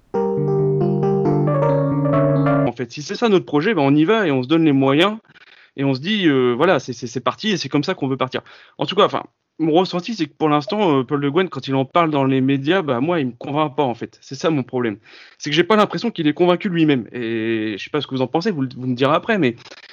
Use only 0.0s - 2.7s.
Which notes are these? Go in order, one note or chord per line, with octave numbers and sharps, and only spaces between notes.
G3 G4 A#4
D3
G4
D3
G3 F4
G3 G4
D3 F4 A4
D3 D5
C#5
A#4 D5
C#4
D3
D5
D3 C#5 E5
C#4
D5 F5